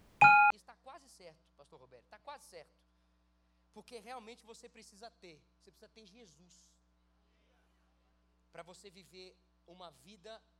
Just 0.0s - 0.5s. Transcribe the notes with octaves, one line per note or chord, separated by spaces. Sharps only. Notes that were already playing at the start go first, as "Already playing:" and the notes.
G#5 F6 D#7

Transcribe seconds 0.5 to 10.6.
Está quase certo, Pastor Roberto. Está quase certo. Porque realmente você precisa ter. Você precisa ter Jesus. Para você viver uma vida